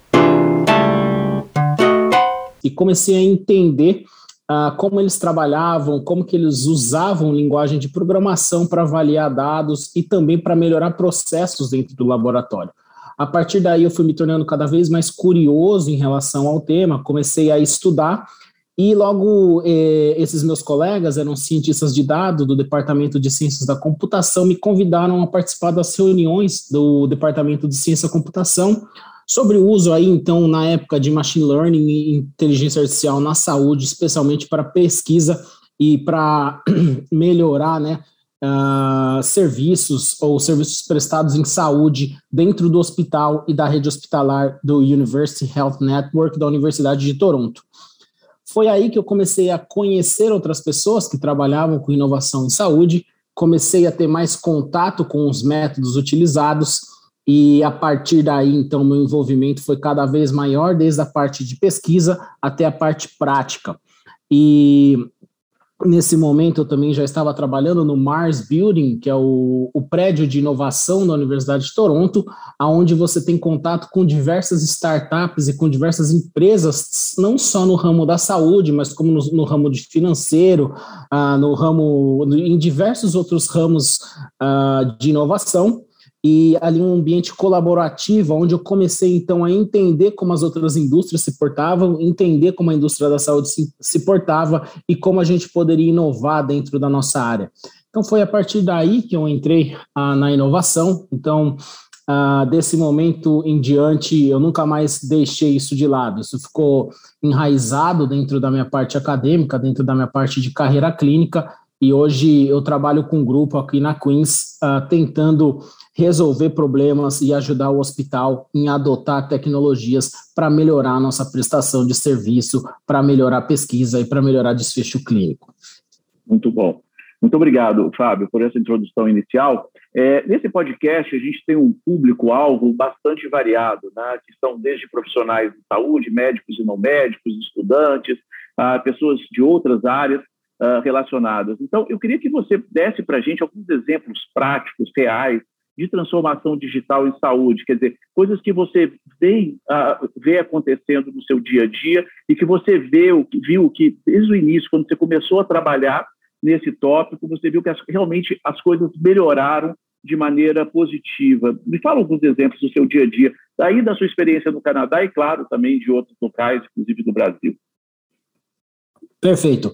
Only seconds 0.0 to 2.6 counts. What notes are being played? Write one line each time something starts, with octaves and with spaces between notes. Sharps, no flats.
C3 E3 D4 F4 G#4
C#2 G3 A3 E4 A5
D3
A3 F#4 D#5
C5 F#5 B5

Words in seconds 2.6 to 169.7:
e comecei a entender uh, como eles trabalhavam, como que eles usavam linguagem de programação para avaliar dados e também para melhorar processos dentro do laboratório. A partir daí eu fui me tornando cada vez mais curioso em relação ao tema, comecei a estudar e logo eh, esses meus colegas eram cientistas de dados do Departamento de Ciências da Computação, me convidaram a participar das reuniões do Departamento de Ciência da Computação sobre o uso aí, então, na época de machine learning e inteligência artificial na saúde, especialmente para pesquisa e para melhorar, né, uh, serviços ou serviços prestados em saúde dentro do hospital e da rede hospitalar do University Health Network da Universidade de Toronto. Foi aí que eu comecei a conhecer outras pessoas que trabalhavam com inovação em saúde, comecei a ter mais contato com os métodos utilizados e a partir daí, então, meu envolvimento foi cada vez maior, desde a parte de pesquisa até a parte prática. E Nesse momento, eu também já estava trabalhando no Mars Building, que é o, o prédio de inovação da Universidade de Toronto, onde você tem contato com diversas startups e com diversas empresas, não só no ramo da saúde, mas como no, no ramo de financeiro, ah, no ramo, em diversos outros ramos ah, de inovação e ali um ambiente colaborativo, onde eu comecei então a entender como as outras indústrias se portavam, entender como a indústria da saúde se, se portava e como a gente poderia inovar dentro da nossa área. Então foi a partir daí que eu entrei ah, na inovação. Então ah, desse momento em diante eu nunca mais deixei isso de lado. Isso ficou enraizado dentro da minha parte acadêmica, dentro da minha parte de carreira clínica. E hoje eu trabalho com um grupo aqui na Queens, ah, tentando resolver problemas e ajudar o hospital em adotar tecnologias para melhorar a nossa prestação de serviço, para melhorar a pesquisa e para melhorar desfecho clínico. Muito bom. Muito obrigado, Fábio, por essa introdução inicial. É, nesse podcast, a gente tem um público-alvo bastante variado, né, que são desde profissionais de saúde, médicos e não médicos, estudantes, ah, pessoas de outras áreas ah, relacionadas. Então, eu queria que você desse para a gente alguns exemplos práticos, reais, de transformação digital em saúde, quer dizer, coisas que você vê, uh, vê acontecendo no seu dia a dia e que você vê, viu que desde o início, quando você começou a trabalhar nesse tópico, você viu que as, realmente as coisas melhoraram de maneira positiva. Me fala alguns exemplos do seu dia a dia, daí da sua experiência no Canadá e, claro, também de outros locais, inclusive do Brasil. Perfeito.